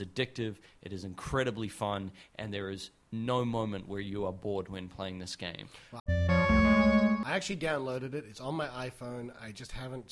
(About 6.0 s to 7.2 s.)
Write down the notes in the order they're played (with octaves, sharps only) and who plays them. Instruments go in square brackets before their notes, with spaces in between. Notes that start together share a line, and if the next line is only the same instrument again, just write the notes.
[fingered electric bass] F2 [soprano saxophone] D5
[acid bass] F3 [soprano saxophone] C#5
[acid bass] C2 [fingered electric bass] A3
[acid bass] G#3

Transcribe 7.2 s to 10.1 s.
I actually downloaded it. It's on my iPhone. I just haven't